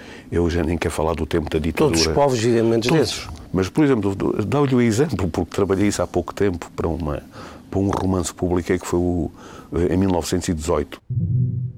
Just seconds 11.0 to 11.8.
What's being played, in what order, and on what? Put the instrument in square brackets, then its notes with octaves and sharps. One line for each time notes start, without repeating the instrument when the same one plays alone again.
[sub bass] B2
G#2
E3
G2
B2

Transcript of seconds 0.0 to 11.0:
Eu já nem quero falar do tempo da ditadura. Todos os povos vivem momentos Todos. desses. Mas, por exemplo, dá-lhe o exemplo, porque trabalhei isso há pouco tempo para, uma, para um romance que publiquei que foi o, em 1918.